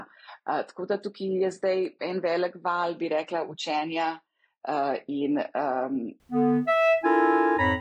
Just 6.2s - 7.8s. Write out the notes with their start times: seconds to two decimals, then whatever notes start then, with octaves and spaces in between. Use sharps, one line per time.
6.31 D3 B3
6.68 E5
7.04 D4 E4 F4 A4 A#4 G#5
7.58 F2 G#2 C#5 A#5 B5